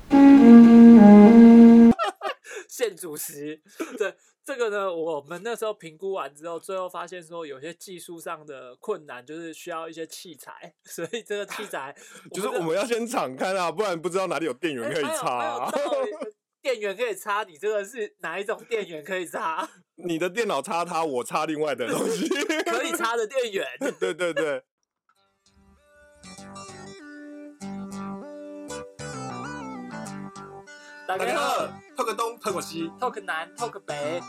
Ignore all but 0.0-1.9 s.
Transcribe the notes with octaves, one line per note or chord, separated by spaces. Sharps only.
C#4
A#3
A#3
G#3
A#3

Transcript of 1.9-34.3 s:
现主席，对这个呢，我们那时候评估完之后，最后发现说有些技术上的困难，就是需要一些器材， 所以这个器材就是我们要先敞开啊，不然不知道哪里有电源可以插。电源可以插，你这个是哪一种电源可以插？你的电脑插它，我插另外的东西，可以插的电源。对对对。大家好，透个东，透个西，透个南，透个北。